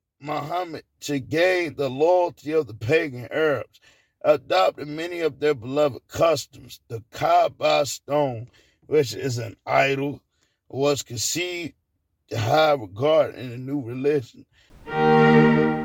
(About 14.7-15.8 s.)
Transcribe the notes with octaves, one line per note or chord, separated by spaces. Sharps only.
D#3 A#3 D#4 G4 A#4